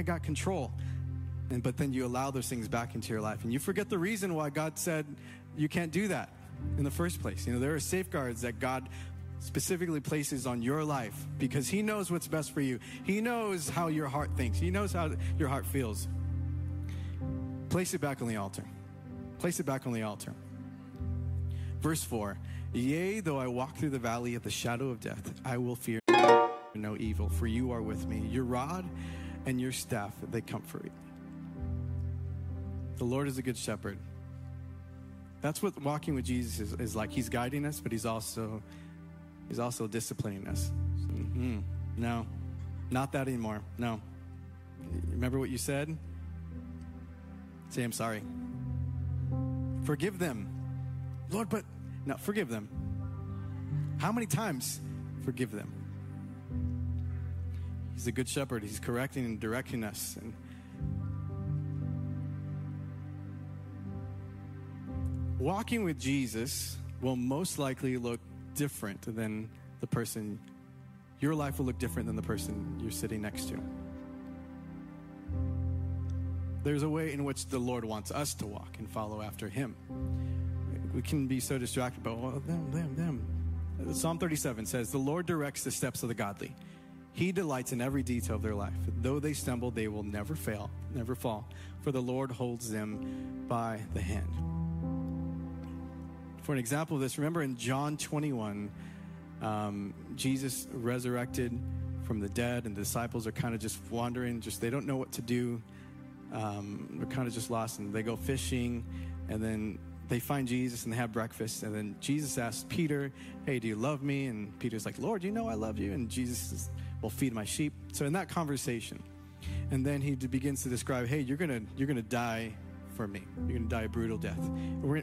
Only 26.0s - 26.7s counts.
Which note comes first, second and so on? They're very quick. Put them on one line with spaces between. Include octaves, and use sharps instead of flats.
F4 G#5 F#5 D5 A#4